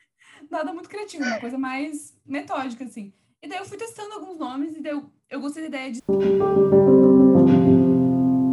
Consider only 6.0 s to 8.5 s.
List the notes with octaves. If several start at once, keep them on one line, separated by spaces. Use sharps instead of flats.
G3
G3
G4
G3
G3
C4
C4
C4
F3
C3
C3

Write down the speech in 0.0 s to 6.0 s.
Nada muito criativo, uma coisa mais metódica, assim. E daí eu fui testando alguns nomes e daí eu, eu gostei da ideia de